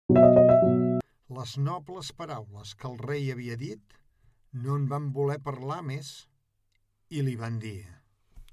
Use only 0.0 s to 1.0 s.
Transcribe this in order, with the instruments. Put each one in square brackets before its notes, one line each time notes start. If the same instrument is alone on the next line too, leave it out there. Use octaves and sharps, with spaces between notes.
[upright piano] B2 F#3
E5
D#5
D#5
E5
B2 F#3